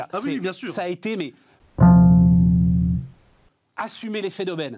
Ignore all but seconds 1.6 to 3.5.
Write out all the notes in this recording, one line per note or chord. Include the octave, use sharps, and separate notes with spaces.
D#1 C3 F3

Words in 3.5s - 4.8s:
assumer l'effet d'aubaine.